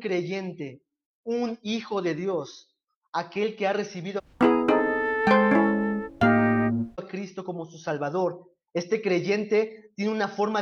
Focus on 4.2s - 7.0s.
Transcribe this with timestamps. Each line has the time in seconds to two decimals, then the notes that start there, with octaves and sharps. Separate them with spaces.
4.41 B3 E4 G#4 G#5 A#5
4.68 C4 D#4 G#4 A4
5.27 G#3 C5 G5
5.51 C#4 E4
6.21 A2 A#3 D#4 G4 D#5 F5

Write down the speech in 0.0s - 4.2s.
creyente, un hijo de Dios aquel que ha recibido